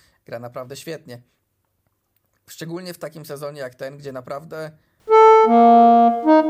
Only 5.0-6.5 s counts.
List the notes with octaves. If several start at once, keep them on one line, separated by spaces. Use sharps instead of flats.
A4
A#3
D#4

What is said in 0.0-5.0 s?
gra naprawdę świetnie. Szczególnie w takim sezonie jak ten, gdzie naprawdę